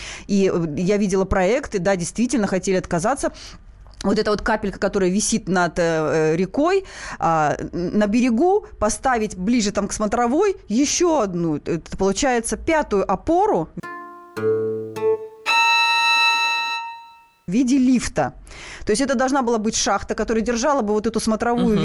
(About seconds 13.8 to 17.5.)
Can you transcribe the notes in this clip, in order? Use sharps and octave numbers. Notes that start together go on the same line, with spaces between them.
F4
A2
A3
A#5 E6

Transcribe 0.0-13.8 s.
И э, я видела проекты, да, действительно хотели отказаться вот эта вот капелька, которая висит над э, рекой, э, на берегу поставить ближе там к смотровой еще одну, это получается пятую опору в